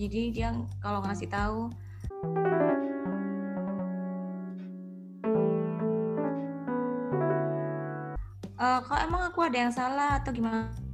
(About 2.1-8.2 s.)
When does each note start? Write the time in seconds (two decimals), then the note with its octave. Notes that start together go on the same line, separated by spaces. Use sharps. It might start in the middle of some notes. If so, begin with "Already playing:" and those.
Already playing: G4
2.23 E3
2.36 G4
2.45 F#4
2.52 E4
2.60 D4
2.68 C#4
3.05 F#3
3.12 G3
3.57 F#3
3.67 G3
3.79 F#3
5.24 A3
5.34 E3 G3
5.79 A3
6.17 D4
6.24 C#4
6.67 B3
7.12 D3 F#4
7.21 E4
7.30 F#4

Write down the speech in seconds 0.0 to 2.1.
Jadi dia kalau ngasih tahu